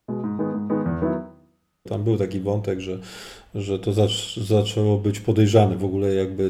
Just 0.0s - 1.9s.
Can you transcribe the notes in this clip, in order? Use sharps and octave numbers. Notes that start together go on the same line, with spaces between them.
B2 G#3
G#2
D#3 G#3 B3
G#2
D#3 G#3 B3
E2
D#3 F#3 B3 E4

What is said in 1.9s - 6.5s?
tam był taki wątek, że, że to zac zaczęło być podejrzane w ogóle jakby